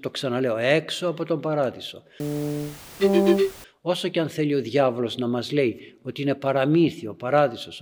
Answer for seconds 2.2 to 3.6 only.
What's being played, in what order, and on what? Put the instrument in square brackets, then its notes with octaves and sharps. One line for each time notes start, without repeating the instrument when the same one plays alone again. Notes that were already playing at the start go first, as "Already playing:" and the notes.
Already playing: [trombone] D3
[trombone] G3 [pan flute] G4
[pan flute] F4
F4
G4